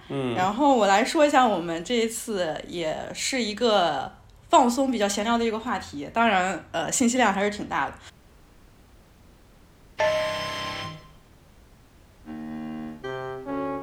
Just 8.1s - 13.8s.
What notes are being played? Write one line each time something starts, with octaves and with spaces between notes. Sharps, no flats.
G2 E3 D#5 A5 C6
D#2
C3 G4
D2 C#4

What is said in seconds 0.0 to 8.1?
嗯，然后我来说一下，我们这一次也是一个放松、比较闲聊的一个话题。当然，呃，信息量还是挺大的。